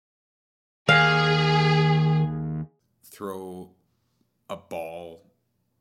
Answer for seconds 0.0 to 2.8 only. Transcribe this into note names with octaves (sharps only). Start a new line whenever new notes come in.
D#2 D#3 G#4 F5